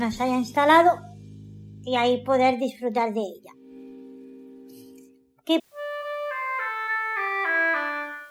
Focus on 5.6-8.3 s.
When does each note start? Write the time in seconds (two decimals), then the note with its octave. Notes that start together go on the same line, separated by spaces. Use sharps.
5.74 D5
6.03 D5
6.31 C5
6.59 A4
6.88 A4
7.16 G4
7.45 E4
7.74 D4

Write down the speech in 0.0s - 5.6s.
nos haya instalado y ahí poder disfrutar de ella. ¿Qué